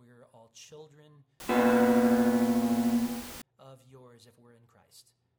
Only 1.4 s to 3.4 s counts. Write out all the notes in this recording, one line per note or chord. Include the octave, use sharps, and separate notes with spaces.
A#2 B3